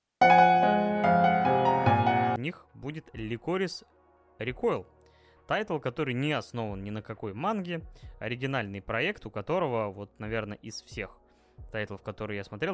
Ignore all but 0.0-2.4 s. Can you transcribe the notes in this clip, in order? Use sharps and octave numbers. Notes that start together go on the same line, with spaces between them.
F3 F#5
G#5
F#5
G#3
F2 F5
F#5
C3 G#5
A#5
A#2 G#5
F#5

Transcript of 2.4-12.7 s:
них будет Licorice Recoil. Тайтл, который не основан ни на какой манге. Оригинальный проект, у которого, вот, наверное, из всех тайтлов, которые я смотрел,